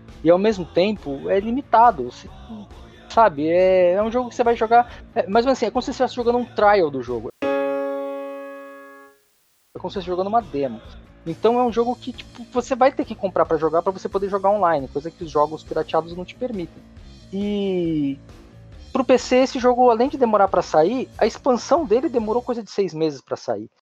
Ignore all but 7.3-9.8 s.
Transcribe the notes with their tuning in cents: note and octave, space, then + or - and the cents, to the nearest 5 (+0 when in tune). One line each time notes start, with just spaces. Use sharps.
C#4 +0 G#4 +0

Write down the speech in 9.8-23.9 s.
É como se você estivesse jogando uma demo. Então é um jogo que tipo, você vai ter que comprar para jogar para você poder jogar online, coisa que os jogos pirateados não te permitem. E Pro PC, esse jogo, além de demorar para sair, a expansão dele demorou coisa de seis meses para sair.